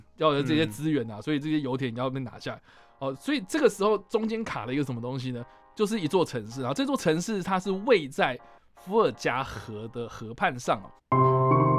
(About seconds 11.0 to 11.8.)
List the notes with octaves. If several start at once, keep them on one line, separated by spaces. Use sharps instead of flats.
C3 C6
D#3 C#6
C6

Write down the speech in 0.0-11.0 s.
要有这些资源啊，所以这些油田你要被拿下来。哦，所以这个时候中间卡了一个什么东西呢？就是一座城市啊。这座城市它是位在伏尔加河的河畔上哦。